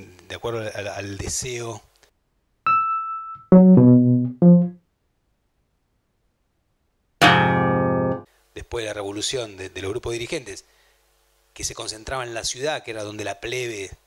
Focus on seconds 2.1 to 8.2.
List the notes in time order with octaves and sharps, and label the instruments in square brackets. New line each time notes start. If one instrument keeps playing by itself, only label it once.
[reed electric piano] E6
F#3
B2
F3
[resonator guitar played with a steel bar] F2 G#2 C3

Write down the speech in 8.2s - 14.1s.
después de la revolución de, los grupos dirigentes, que se concentraban en la ciudad, que era donde la plebe,